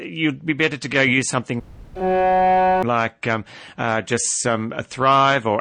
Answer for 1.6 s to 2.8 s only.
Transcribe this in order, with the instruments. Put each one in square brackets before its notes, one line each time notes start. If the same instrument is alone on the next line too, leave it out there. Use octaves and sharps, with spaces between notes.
[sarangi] F#3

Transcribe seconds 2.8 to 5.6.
like um, uh, just some a Thrive or